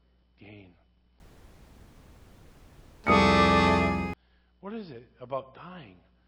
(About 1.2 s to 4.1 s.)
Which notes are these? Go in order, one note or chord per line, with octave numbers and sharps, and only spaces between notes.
C2 F2 A3 G#4 D5 D#6 C#7